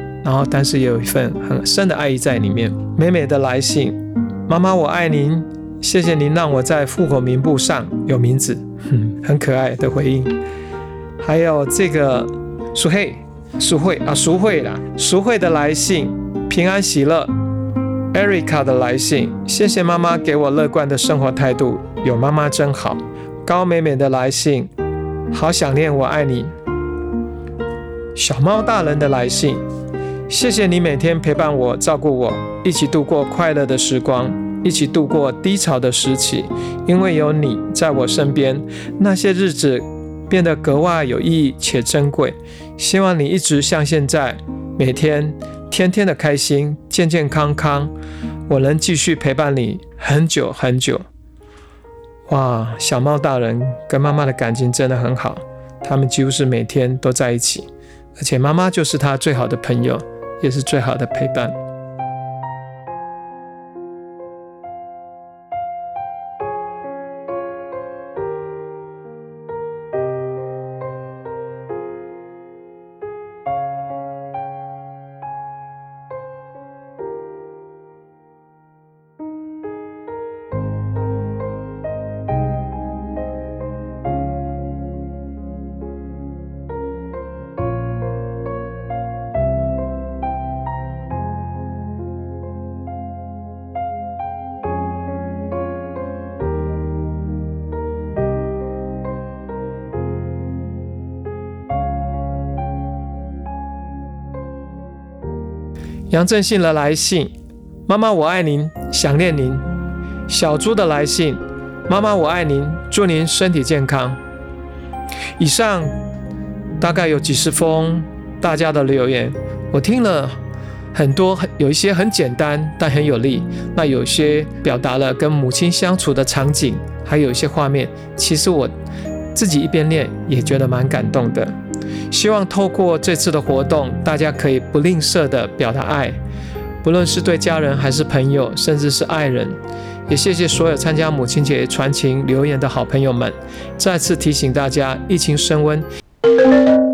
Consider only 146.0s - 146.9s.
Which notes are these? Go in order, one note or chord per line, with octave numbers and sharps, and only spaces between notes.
C4 A#4
C5
C4
D5
C4 D#5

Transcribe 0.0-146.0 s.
然后，但是也有一份很深的爱意在里面。美美的来信，妈妈我爱您，谢谢您让我在户口名簿上有名字，很可爱的回应。还有这个淑慧，淑慧啊，淑慧啦，淑慧的来信，平安喜乐。Erica 的来信，谢谢妈妈给我乐观的生活态度，有妈妈真好。高美美的来信，好想念，我爱你。小猫大人的来信，谢谢你每天陪伴我、照顾我，一起度过快乐的时光，一起度过低潮的时期。因为有你在我身边，那些日子变得格外有意义且珍贵。希望你一直像现在，每天天天的开心、健健康康，我能继续陪伴你很久很久。哇，小猫大人跟妈妈的感情真的很好，他们几乎是每天都在一起，而且妈妈就是他最好的朋友，也是最好的陪伴。杨正信的来信：妈妈，我爱您，想念您。小猪的来信：妈妈，我爱您，祝您身体健康。以上大概有几十封大家的留言，我听了很多，很有一些很简单，但很有力。那有些表达了跟母亲相处的场景，还有一些画面。其实我自己一边念，也觉得蛮感动的。希望透过这次的活动，大家可以不吝啬地表达爱，不论是对家人还是朋友，甚至是爱人。也谢谢所有参加母亲节传情留言的好朋友们。再次提醒大家，疫情升温，